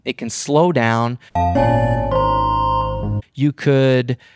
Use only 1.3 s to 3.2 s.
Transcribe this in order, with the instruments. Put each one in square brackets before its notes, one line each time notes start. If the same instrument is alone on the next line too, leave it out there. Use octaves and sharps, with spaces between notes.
[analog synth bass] F2 [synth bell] F5 A5
[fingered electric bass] G#1 B3 C#4 [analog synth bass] A#2 [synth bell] C#5 G#5 A5 [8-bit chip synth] D5
[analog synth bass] D#3 [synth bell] C5 [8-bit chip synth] A#5 C6
[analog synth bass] G#2